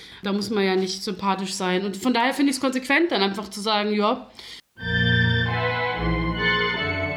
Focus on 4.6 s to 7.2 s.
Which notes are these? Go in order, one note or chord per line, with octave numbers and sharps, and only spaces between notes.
A#1 F2 A#3 A#4 G6 A6
B4 E5 F#5 G#5 C6
A#1 G#2 E3 C6
G#4 A#4 C6 F#6 A6 C#7
F#2 D3 E5 C#7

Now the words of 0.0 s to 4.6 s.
Da muss man ja nicht sympathisch sein. Und von daher finde ich es konsequent, dann einfach zu sagen, ja,